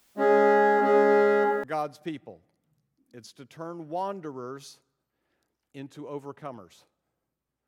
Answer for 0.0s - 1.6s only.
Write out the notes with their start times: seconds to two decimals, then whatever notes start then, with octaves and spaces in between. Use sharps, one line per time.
0.17 G#3 C#4 G#4
0.80 G#3 C#4 G#4